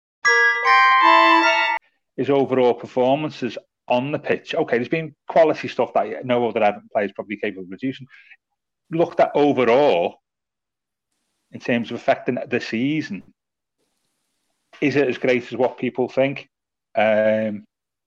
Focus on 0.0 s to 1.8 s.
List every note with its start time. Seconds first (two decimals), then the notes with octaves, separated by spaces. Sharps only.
0.25 A#4 D6 G#6 B6
0.65 G5 C6 A6 A#6 C#7
1.02 E4 A5 B5
1.43 E5 A#5 F6 B6 C#7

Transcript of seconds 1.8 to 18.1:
his overall performances on the pitch. Okay, there's been quality stuff that no other Everton player is probably capable of producing. Looked at overall, in terms of affecting the season, is it as great as what people think? Um,